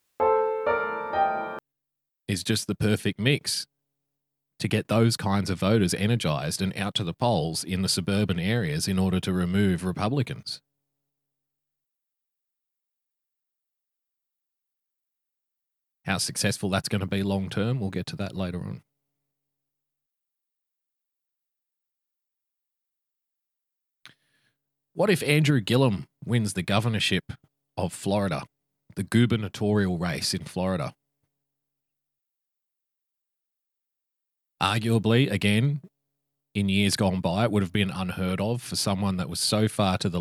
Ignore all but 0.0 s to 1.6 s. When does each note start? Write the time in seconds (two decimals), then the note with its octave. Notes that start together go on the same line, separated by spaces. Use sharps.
0.20 A4 C5
0.66 A#4 D5
1.13 D#5 G5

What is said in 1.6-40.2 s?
is just the perfect mix to get those kinds of voters energized and out to the polls in the suburban areas in order to remove Republicans. How successful that's going to be long term, we'll get to that later on. What if Andrew Gillum wins the governorship of Florida, the gubernatorial race in Florida? Arguably, again, in years gone by, it would have been unheard of for someone that was so far to the